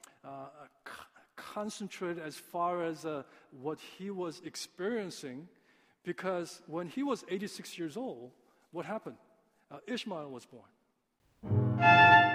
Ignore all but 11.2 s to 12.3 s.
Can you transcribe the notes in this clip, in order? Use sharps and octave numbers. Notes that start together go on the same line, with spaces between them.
G#2 B2
F5 A5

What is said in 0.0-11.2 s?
uh, concentrated as far as uh, what he was experiencing, because when he was 86 years old, what happened? Uh, Ishmael was born.